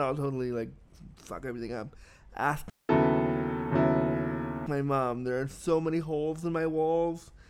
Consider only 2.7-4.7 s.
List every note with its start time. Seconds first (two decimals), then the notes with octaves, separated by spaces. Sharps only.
2.89 D#2 C#3 F#3 B3 E4 A4
3.71 D#2 C#3 F#3 B3 E4